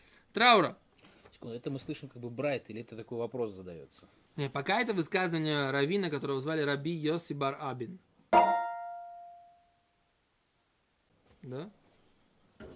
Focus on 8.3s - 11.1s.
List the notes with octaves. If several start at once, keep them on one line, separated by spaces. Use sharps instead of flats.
F5 A#5